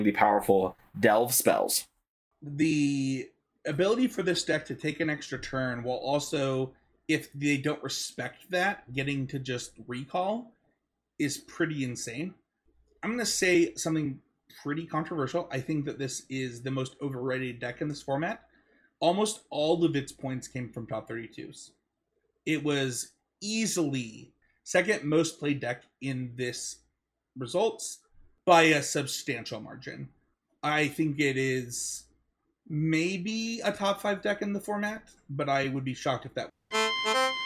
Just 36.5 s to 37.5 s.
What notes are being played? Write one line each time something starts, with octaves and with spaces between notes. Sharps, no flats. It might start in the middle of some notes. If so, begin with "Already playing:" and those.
A3 C6
A3
C4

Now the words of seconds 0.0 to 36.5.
the powerful Delve spells? The ability for this deck to take an extra turn while also if they don't respect that, getting to just recall is pretty insane. I'm going to say something pretty controversial. I think that this is the most overrated deck in this format. Almost all of its points came from top 32s. It was easily second most played deck in this results by a substantial margin. I think it is maybe a top five deck in the format, but I would be shocked if that